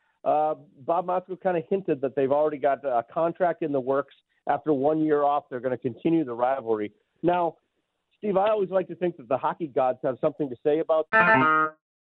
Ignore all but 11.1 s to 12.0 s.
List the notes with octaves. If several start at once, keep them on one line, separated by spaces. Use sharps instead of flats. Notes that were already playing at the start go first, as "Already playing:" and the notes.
A3
F3
A3
C3
D#3